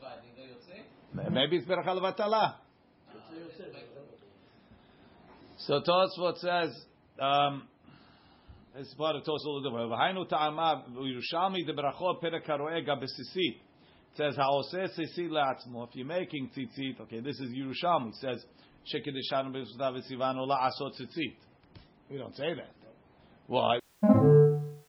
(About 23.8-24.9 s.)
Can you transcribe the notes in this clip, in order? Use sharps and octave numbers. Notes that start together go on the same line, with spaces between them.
G#3
C4
A2
D3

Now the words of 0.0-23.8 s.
I didn't go yotze. Maybe it's beracha levatala. So Tosfot says, um, this is part of Tosfot L'Dvar. V'hainu ta'amav Yerushalmi de berachot perek haroega b'sisit. It says ha'oseh sisit le'atzmo. If you're making tzitzit, okay, this is Yerushalmi. It says shekedeshanu b'sutav v'sivanu la'asot tzitzit. We don't say that. Why?